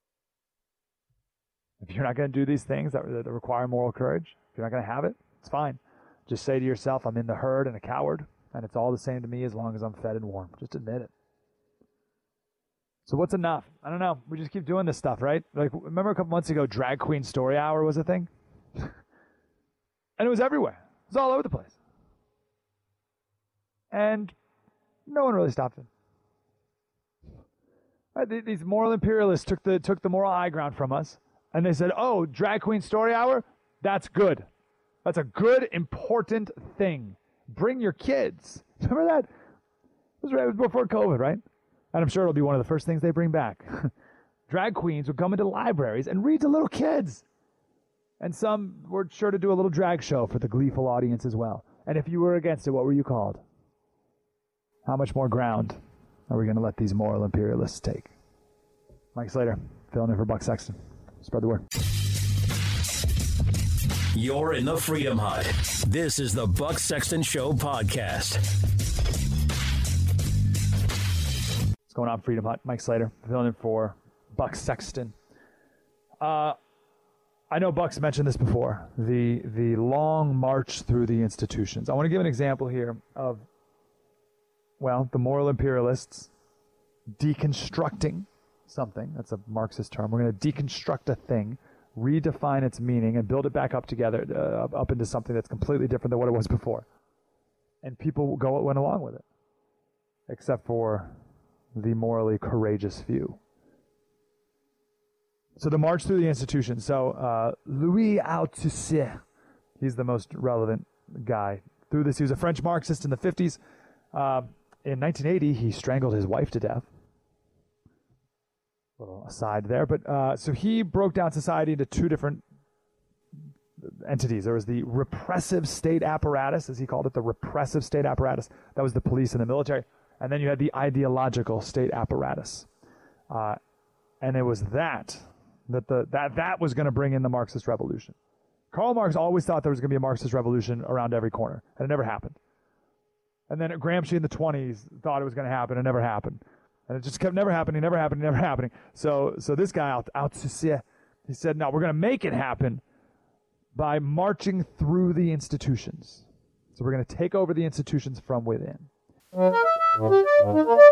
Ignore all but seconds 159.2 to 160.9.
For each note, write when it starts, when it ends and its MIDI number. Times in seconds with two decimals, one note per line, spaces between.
159.35 159.47 54
159.53 159.62 70
159.65 159.76 76
159.79 159.95 76
159.96 160.07 45
160.10 160.20 67
160.26 160.40 74
160.40 160.50 44
160.53 160.61 63
160.65 160.73 58
160.78 160.88 74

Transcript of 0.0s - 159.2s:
If you're not going to do these things that, that require moral courage, if you're not going to have it, it's fine. Just say to yourself, I'm in the herd and a coward, and it's all the same to me as long as I'm fed and warm. Just admit it. So what's enough? I don't know. We just keep doing this stuff, right? Like remember a couple months ago, drag queen story hour was a thing, and it was everywhere. It was all over the place. And no one really stopped it. Right, these moral imperialists took the took the moral high ground from us, and they said, "Oh, drag queen story hour, that's good. That's a good, important thing. Bring your kids." Remember that? It was, right, before COVID, right? And I'm sure it'll be one of the first things they bring back. drag queens would come into libraries and read to little kids. And some were sure to do a little drag show for the gleeful audience as well. And if you were against it, what were you called? How much more ground are we going to let these moral imperialists take? Mike Slater, filling in for Buck Sexton. Spread the word. You're in the Freedom Hut. This is the Buck Sexton Show podcast. What's going on, Freedom Hut? Mike Slater, filling in for Buck Sexton. Uh, I know Buck's mentioned this before. The the long march through the institutions. I want to give an example here of well, the moral imperialists deconstructing something. That's a Marxist term. We're going to deconstruct a thing, redefine its meaning, and build it back up together, uh, up into something that's completely different than what it was before. And people go went along with it, except for the morally courageous few. So the march through the institution. So uh, Louis Althusser, he's the most relevant guy through this. He was a French Marxist in the 50s. Uh, in 1980, he strangled his wife to death. Little aside there, but uh, so he broke down society into two different entities. There was the repressive state apparatus, as he called it, the repressive state apparatus. That was the police and the military. And then you had the ideological state apparatus. Uh, and it was that that the that that was going to bring in the Marxist revolution. Karl Marx always thought there was going to be a Marxist revolution around every corner, and it never happened. And then Gramsci in the 20s thought it was going to happen. It never happened. And it just kept never happening, never happening, never happening. So, so this guy out, out he said, no, we're going to make it happen by marching through the institutions. So we're going to take over the institutions from within.